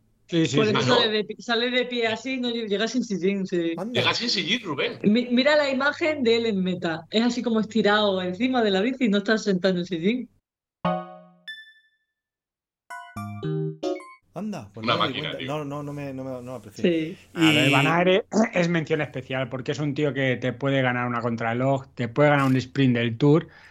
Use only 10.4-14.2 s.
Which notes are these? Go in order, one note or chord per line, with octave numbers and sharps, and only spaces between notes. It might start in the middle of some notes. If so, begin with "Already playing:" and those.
F3 C#5 D#5 F#5
A6
F5 B5 C6 F#6
G#2 F5 D6
D#3 G4
D#4 F4 F#4 C#5 D#5 F5
C6 C#7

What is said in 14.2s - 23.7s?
Anda, pues Una no máquina, tío. No, no, no me, no me, no me aprecié. Sí. A ver, Y- Van Aert es mención especial porque es un tío que te puede ganar una contrarreloj, te puede ganar un sprint del Tour,